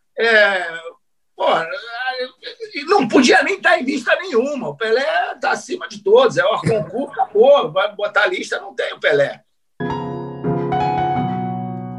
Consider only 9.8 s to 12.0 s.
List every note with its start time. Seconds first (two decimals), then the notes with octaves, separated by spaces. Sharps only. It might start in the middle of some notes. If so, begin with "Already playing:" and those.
Already playing: C#3 F3 B3 G#6
9.90 A#5
10.44 C#3 F3 B3
10.72 F#5
10.80 G#5
10.98 F#5
11.15 B2 F#3 F#5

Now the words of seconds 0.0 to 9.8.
é, Pô, não podia nem estar em lista nenhuma. O Pelé está acima de todos. É o Arconcourt, acabou. Vai botar lista, não tem o Pelé.